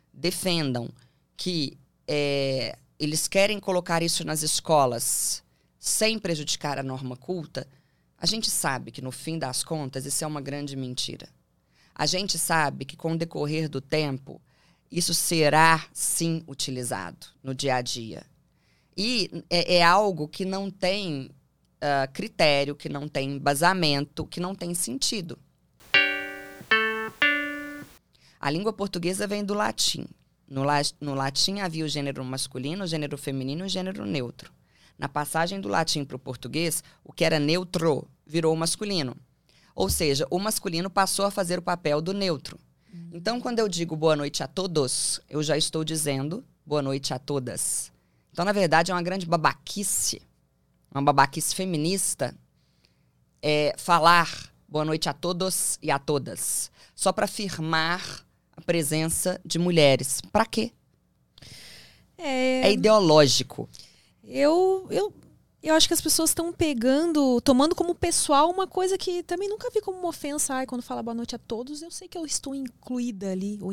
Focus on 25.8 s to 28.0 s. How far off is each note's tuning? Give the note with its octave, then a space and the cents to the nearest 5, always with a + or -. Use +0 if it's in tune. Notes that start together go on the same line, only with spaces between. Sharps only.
D4 +0 G4 -10 C#5 +0
A3 +0 A4 +0
D4 -15 C#5 +0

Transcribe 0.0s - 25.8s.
defendam que é, eles querem colocar isso nas escolas sem prejudicar a norma culta, a gente sabe que no fim das contas isso é uma grande mentira. A gente sabe que com o decorrer do tempo isso será sim utilizado no dia a dia. E é, é algo que não tem ah, critério, que não tem embasamento, que não tem sentido.